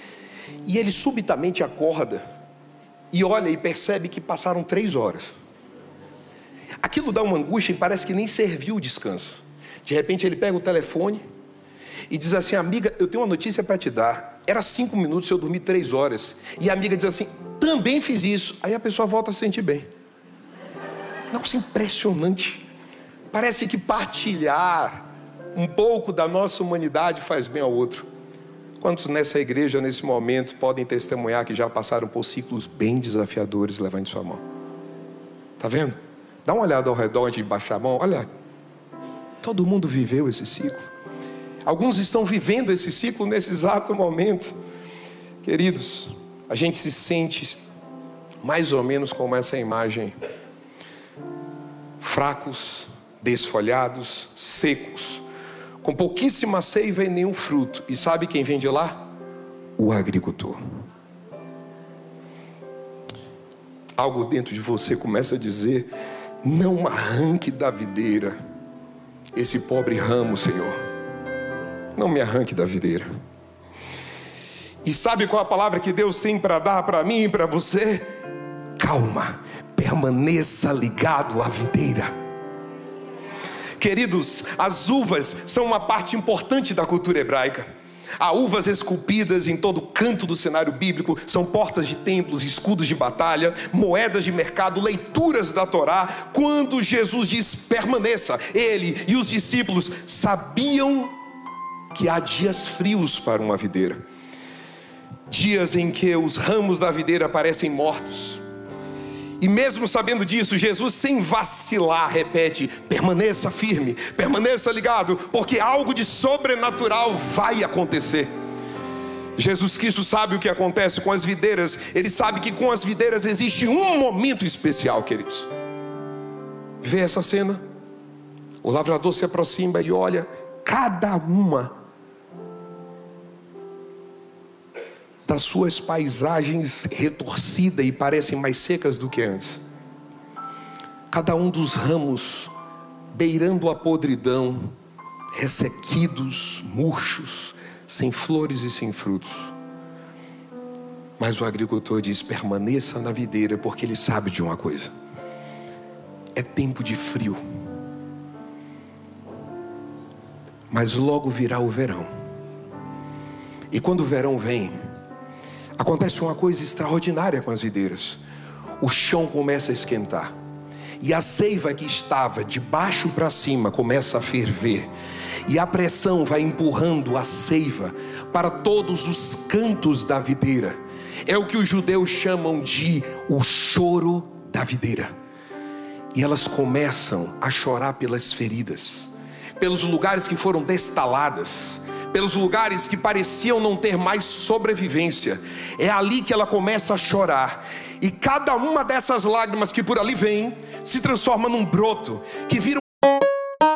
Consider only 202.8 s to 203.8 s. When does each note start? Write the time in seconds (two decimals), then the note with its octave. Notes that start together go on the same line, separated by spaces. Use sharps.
203.03 C#4
203.21 C#5
203.61 D#4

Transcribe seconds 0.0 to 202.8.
E ele subitamente acorda e olha e percebe que passaram três horas. Aquilo dá uma angústia e parece que nem serviu o descanso. De repente ele pega o telefone e diz assim: Amiga, eu tenho uma notícia para te dar. Era cinco minutos, eu dormi três horas. E a amiga diz assim: Também fiz isso. Aí a pessoa volta a se sentir bem. Nossa, impressionante. Parece que partilhar um pouco da nossa humanidade faz bem ao outro. Quantos nessa igreja, nesse momento, podem testemunhar que já passaram por ciclos bem desafiadores? Levante sua mão. Está vendo? Dá uma olhada ao redor de baixar a mão. Olha, todo mundo viveu esse ciclo. Alguns estão vivendo esse ciclo nesse exato momento. Queridos, a gente se sente mais ou menos como essa imagem: fracos, desfolhados, secos com pouquíssima seiva e nenhum fruto. E sabe quem vem de lá? O agricultor. Algo dentro de você começa a dizer: não arranque da videira esse pobre ramo, Senhor. Não me arranque da videira. E sabe qual a palavra que Deus tem para dar para mim e para você? Calma, permaneça ligado à videira. Queridos, as uvas são uma parte importante da cultura hebraica. Há uvas esculpidas em todo canto do cenário bíblico, são portas de templos, escudos de batalha, moedas de mercado, leituras da Torá. Quando Jesus diz permaneça, ele e os discípulos sabiam que há dias frios para uma videira, dias em que os ramos da videira parecem mortos, e mesmo sabendo disso, Jesus, sem vacilar, repete: permaneça firme, permaneça ligado, porque algo de sobrenatural vai acontecer. Jesus Cristo sabe o que acontece com as videiras, ele sabe que com as videiras existe um momento especial, queridos. Vê essa cena? O lavrador se aproxima e olha cada uma das suas paisagens retorcidas e parecem mais secas do que antes. Cada um dos ramos beirando a podridão, ressequidos, murchos, sem flores e sem frutos. Mas o agricultor diz: permaneça na videira, porque ele sabe de uma coisa: é tempo de frio, mas logo virá o verão. E quando o verão vem, Acontece uma coisa extraordinária com as videiras: o chão começa a esquentar, e a seiva que estava de baixo para cima começa a ferver, e a pressão vai empurrando a seiva para todos os cantos da videira. É o que os judeus chamam de o choro da videira. E elas começam a chorar pelas feridas, pelos lugares que foram destaladas, pelos lugares que pareciam não ter mais sobrevivência. É ali que ela começa a chorar. E cada uma dessas lágrimas que por ali vem se transforma num broto, que vira